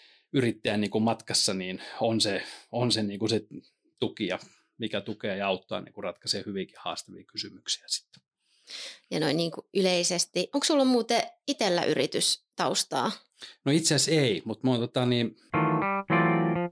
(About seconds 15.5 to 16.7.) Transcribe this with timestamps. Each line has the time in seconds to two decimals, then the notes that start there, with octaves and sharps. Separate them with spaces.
15.54 D#3 E3 F#3 A3 F4
15.82 G3
16.10 E3 F#3 A3 C4 F4 D5
16.55 F3